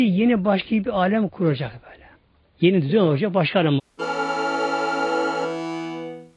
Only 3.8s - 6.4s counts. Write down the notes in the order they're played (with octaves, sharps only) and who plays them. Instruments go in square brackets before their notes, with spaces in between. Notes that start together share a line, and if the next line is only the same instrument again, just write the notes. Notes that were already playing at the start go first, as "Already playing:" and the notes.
[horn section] E3 B3 [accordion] C#4 A4 F6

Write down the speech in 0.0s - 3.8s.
yeni başka bir alem kuracak böyle. Yeni düzen olacak, başka alem